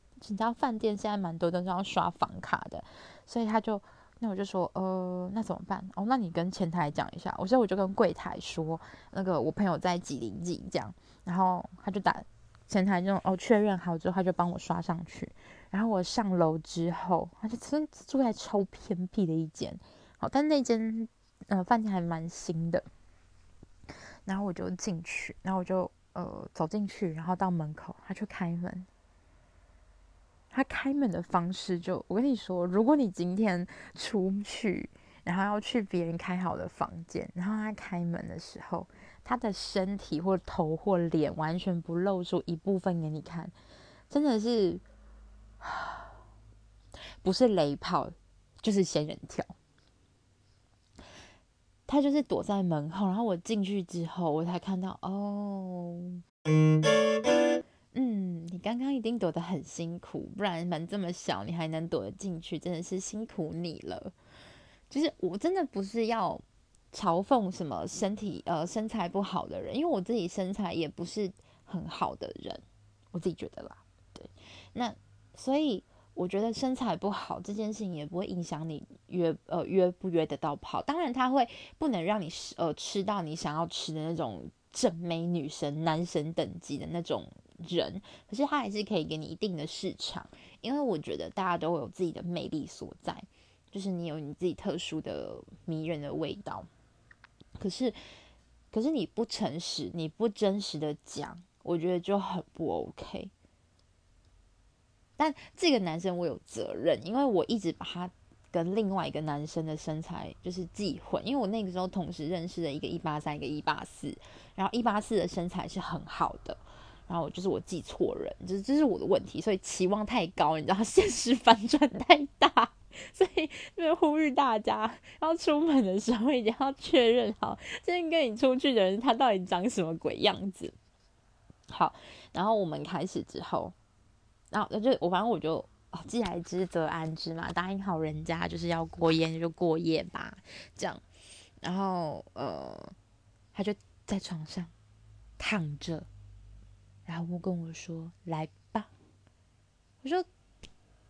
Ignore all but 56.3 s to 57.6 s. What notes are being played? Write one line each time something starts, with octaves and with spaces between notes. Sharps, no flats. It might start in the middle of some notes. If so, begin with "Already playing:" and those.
D#3
A3 A4 C#5 D5 F5
B3 D4 E4 F4